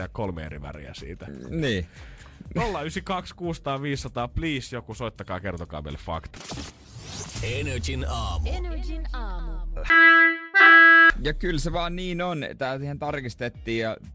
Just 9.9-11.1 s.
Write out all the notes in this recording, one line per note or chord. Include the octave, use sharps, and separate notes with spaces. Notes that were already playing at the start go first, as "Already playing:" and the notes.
Already playing: E4
G4
E4